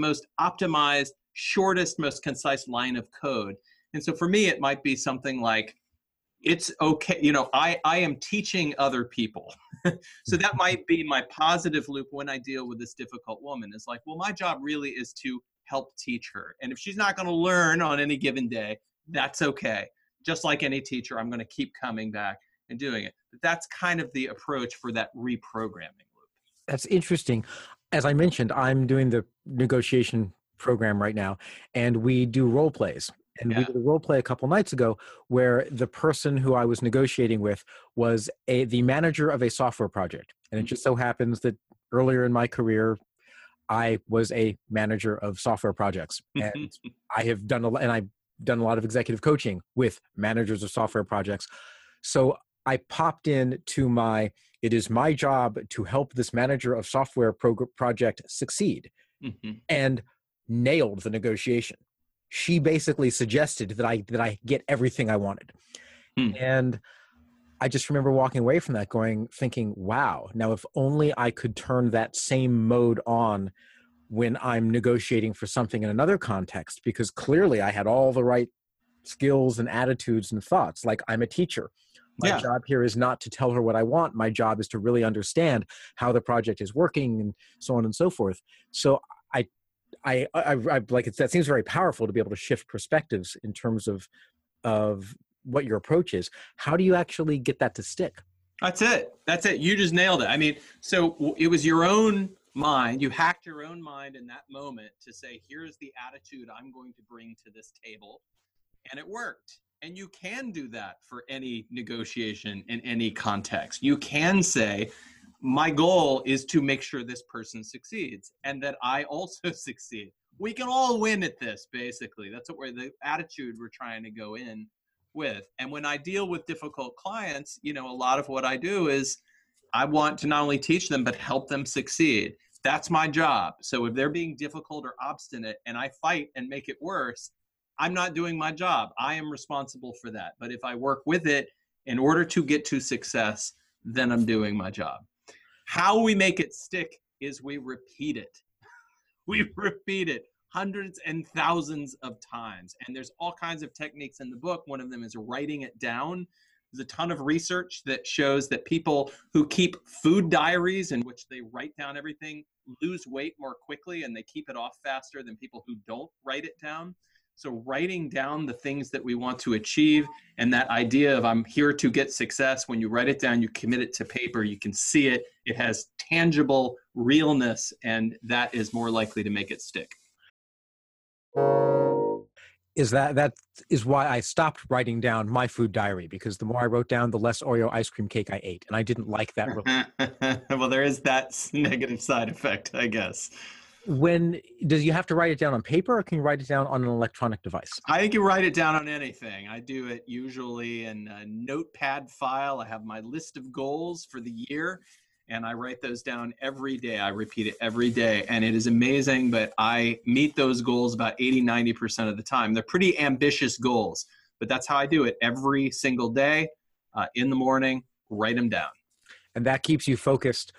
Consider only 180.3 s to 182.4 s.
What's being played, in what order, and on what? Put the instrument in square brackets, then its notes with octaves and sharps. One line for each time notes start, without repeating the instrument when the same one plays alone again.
[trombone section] G#1 A#4 [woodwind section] C#3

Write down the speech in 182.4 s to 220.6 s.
is that that is why I stopped writing down my food diary because the more I wrote down, the less Oreo ice cream cake I ate, and I didn't like that. Well, there is that negative side effect, I guess. When does you have to write it down on paper, or can you write it down on an electronic device? I you write it down on anything. I do it usually in a notepad file. I have my list of goals for the year and I write those down every day. I repeat it every day, and it is amazing. But I meet those goals about 80, 90% of the time. They're pretty ambitious goals, but that's how I do it every single day uh, in the morning, write them down. And that keeps you focused.